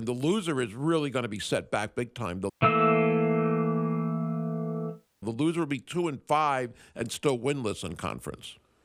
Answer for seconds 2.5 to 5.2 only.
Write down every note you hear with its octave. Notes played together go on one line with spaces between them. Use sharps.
E3 A3 A#3 E6